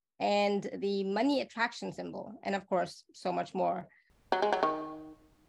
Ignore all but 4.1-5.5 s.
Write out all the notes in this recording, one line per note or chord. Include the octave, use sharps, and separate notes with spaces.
F#3
G#3
F#3
D#3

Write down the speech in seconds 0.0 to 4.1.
and the money attraction symbol. And of course, so much more.